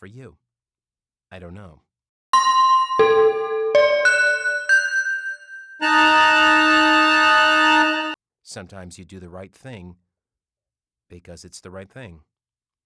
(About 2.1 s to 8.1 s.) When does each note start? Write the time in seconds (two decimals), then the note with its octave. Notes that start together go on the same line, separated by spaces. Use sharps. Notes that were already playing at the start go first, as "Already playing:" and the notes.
2.33 C6
2.99 A4
3.75 D5
4.05 F#6
4.69 G6
5.82 D#4 A5 A#5 F#6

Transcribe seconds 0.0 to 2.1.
for you. I don't know.